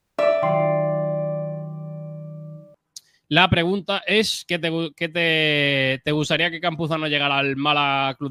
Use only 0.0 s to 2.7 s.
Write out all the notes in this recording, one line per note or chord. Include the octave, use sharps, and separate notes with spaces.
D5 E5
D#3 F#3 F4 G5 C6 C7